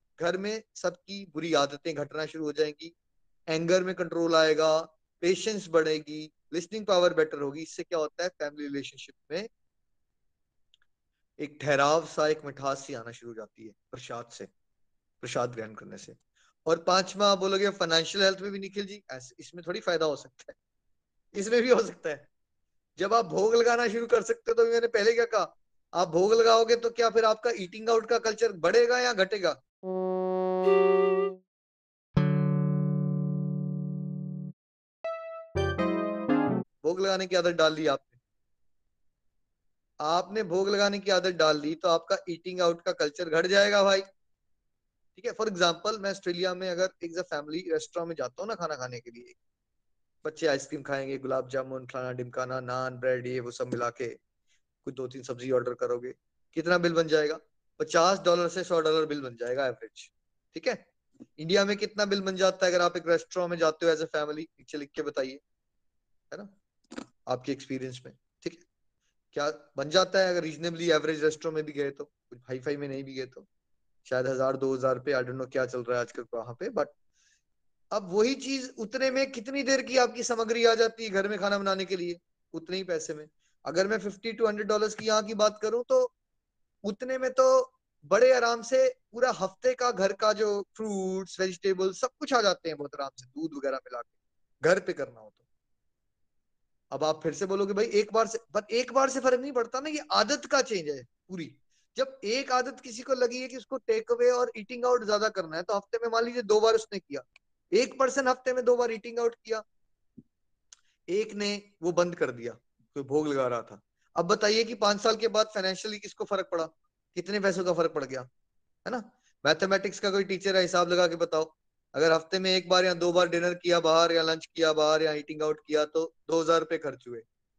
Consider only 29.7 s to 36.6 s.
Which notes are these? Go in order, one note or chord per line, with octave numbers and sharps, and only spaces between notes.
F#3
G4
D3 F#3
E5
F2 C#3 G4 D5 G6
F#3 G#3 E4 C5 D#5
D#3 C4 D4 G#4 F5
C3 F#3 A3